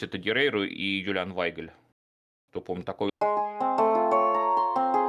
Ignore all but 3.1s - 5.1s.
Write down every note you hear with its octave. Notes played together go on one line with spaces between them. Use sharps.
G#3
G#4
C4
A3
F4
C#5
A#5
C6
C4
G#4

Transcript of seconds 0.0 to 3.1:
Это Дирейру и Юлиан Вайгель. Кто помнит такой?